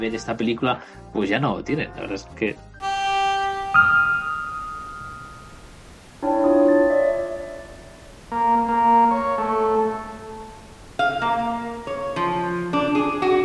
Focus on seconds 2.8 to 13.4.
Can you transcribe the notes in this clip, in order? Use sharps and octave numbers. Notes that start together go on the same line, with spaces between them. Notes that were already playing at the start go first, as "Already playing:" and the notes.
G4
D#6 F6
D4 E4 C#5 G5 A5
F4 C#5 F5 D#6
A6
C#5 D5 E5
A#3
A#3
C#5
A3
F5
A#3
C#5
F3
D4
G#4
F#4